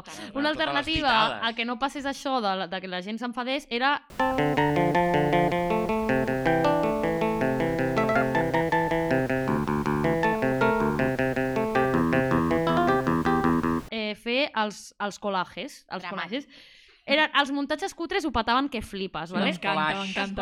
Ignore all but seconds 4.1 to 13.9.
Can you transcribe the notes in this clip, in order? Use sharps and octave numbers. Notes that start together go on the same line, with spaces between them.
C4 A5
D3
D3 A#5
F3
F3 A5
D3
F3
F3
A3
A3
C3
C3
E3 G5
D4
A3
E3
A3
C3
E3
C3
A3 E5
E5
C3 F5
E3 A5
E3 A#5
E3 A5
E3
C3
C3
D2
D2
D2
E3
A3 A5
C3
A3 A#4
D2
C3
C3
C3
A3
C3 G4
E2
C3
E2
E3
E2 E4
F4
C3 G4
E2
E2 G4
E2
E2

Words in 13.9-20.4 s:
eh, fer els, els collages. Els Dramàtic. collages. Eren, els muntatges cutres ho petaven que flipes, vale? M'encanta. Els m'encanta.